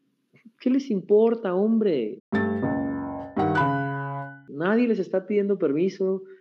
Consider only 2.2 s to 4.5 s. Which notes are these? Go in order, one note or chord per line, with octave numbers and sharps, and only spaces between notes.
G2 A3 A6
F#1 C#2
G2 D#3 F#5
C#3 B5 F#6